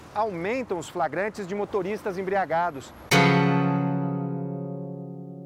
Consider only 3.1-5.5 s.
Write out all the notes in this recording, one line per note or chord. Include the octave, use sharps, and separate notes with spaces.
C#3 F3 F#3 G#4 A4 B4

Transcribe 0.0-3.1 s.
aumentam os flagrantes de motoristas embriagados.